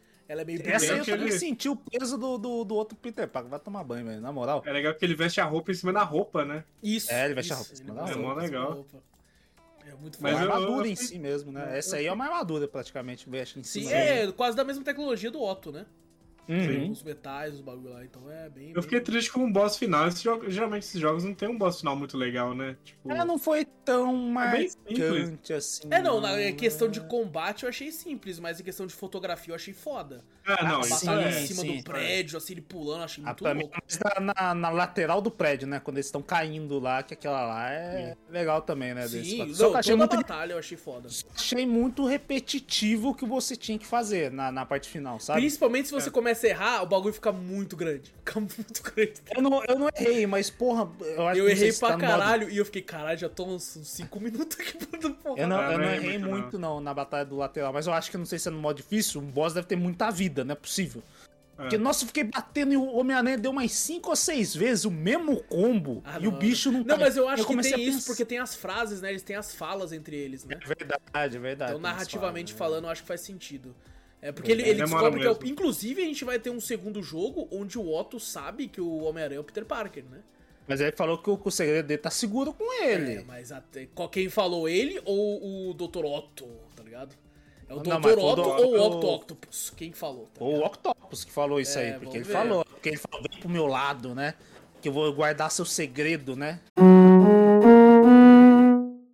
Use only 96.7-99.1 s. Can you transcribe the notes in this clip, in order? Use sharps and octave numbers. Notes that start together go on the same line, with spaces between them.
F#3
G#3
A#3
B3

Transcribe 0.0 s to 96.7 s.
Ela é meio Essa aí eu também senti o peso do, do, do outro Peter Parker. Vai tomar banho, velho, na moral. É legal que ele veste a roupa em cima da roupa, né? Isso. É, ele veste a isso, roupa em ele cima da roupa. É mó da legal. roupa. É muito Mas Uma foda. eu- armadura eu em si mesmo, né? Essa aí é uma armadura, praticamente, veste em Sim, cima. é quase da mesma tecnologia do Otto, né? Uhum. Os metais, os bagulho lá, então é bem. Eu fiquei triste com o boss final. Esse jogo- geralmente esses jogos não tem um boss final muito legal, né? Tipo, É, não foi tão bem simples. marcante assim. É, não, na né? questão de combate eu achei simples, mas em questão de fotografia eu achei foda. ah, não, a isso batalha é. em cima sim. do prédio, assim, ele pulando, eu achei Ah, muito mim, louco. na, na- lateral do prédio, né? Quando eles estão caindo lá, que aquela lá é legal também, né? desse Sim, não, Só que eu achei muito, batalha eu achei foda. achei muito repetitivo o que você tinha que fazer na, na parte final, sabe? Principalmente se É. você começa a errar, o bagulho fica muito grande. Fica muito grande. Eu não, eu não errei, mas porra, eu acho Eu que não sei errei se pra tá no modo- caralho e eu fiquei, caralho, já tô uns 5 minutos aqui pra porra. Eu não, Ah, eu não não errei muito, muito, não. na batalha do lateral, mas eu acho que não sei se é no modo difícil, um boss deve ter muita vida, não é possível. Porque, nossa, eu fiquei batendo e o Homem-Aranha deu umas 5 ou 6 vezes o mesmo combo Ah, e o não. bicho não Não, cai. mas eu acho que comecei tem isso porque tem as frases, né? Eles têm as falas entre eles, né? É verdade, é verdade. Então, narrativamente falas, né? falando, eu acho que faz sentido. É porque ele, É, ele descobre que é o... Inclusive, a gente vai ter um segundo jogo onde o Otto sabe que o Homem-Aranha é o Peter Parker, né? Mas ele falou que o, que o segredo dele tá seguro com ele. É, mas até, quem falou ele ou o Dr. Otto, tá ligado? É o Não, Dr. mas foi o Otto ou o Octo o- Octopus? Quem falou? Tá Ou o? Octopus que falou isso É, aí, porque ele ver. falou. Porque ele falou, vem pro meu lado, né? Que eu vou guardar seu segredo, né?